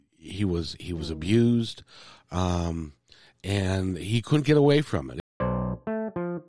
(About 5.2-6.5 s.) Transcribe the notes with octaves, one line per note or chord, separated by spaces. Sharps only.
B1 C5 D5
A3
F3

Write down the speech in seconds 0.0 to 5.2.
he was he was abused. Um, and he couldn't get away from it.